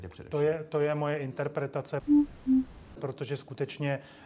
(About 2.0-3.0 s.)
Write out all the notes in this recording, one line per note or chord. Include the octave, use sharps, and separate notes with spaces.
D4
C4